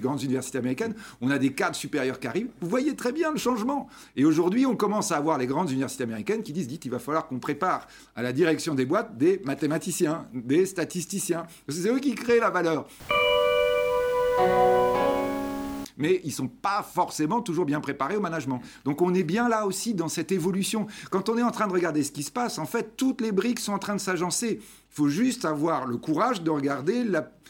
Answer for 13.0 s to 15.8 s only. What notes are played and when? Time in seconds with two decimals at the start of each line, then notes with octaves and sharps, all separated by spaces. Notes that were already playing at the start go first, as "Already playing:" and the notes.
13.11 B4 D5
14.37 B2 F#3 F#4
14.94 G#3 C#4 C#5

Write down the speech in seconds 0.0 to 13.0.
grandes universités américaines, on a des cadres supérieurs qui arrivent. Vous voyez très bien le changement. Et aujourd'hui, on commence à avoir les grandes universités américaines qui disent, dites, il va falloir qu'on prépare à la direction des boîtes des mathématiciens, des statisticiens. C'est eux qui créent la valeur.